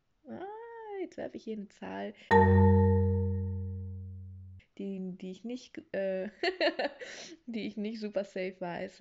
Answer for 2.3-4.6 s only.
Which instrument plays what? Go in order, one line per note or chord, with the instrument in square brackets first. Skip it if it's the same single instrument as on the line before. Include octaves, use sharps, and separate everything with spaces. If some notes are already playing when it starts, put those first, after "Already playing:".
[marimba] F#2 G3 A#4 A5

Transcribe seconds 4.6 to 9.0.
die, die ich nicht, äh, die ich nicht super safe weiß.